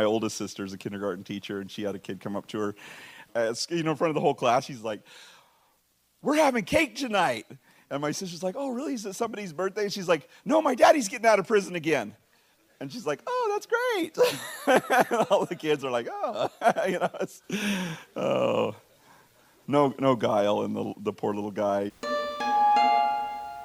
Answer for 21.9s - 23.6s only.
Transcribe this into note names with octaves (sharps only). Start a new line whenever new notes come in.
D5
G#5
F5